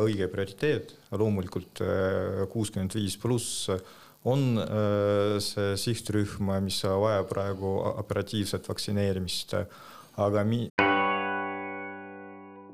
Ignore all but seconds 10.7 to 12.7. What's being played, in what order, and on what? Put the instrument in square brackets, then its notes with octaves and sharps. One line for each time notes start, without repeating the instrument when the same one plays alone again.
[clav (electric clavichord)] G2 [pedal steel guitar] B4 C#5 F#5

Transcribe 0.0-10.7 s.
õige prioriteet, loomulikult kuuskümmend viis pluss on see sihtrühm, mis vajab praegu operatiivset vaktsineerimist, aga mi-,